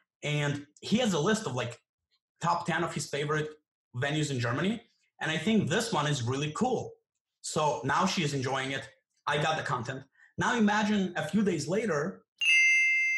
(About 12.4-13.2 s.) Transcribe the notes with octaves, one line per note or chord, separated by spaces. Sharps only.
C7 E7 F7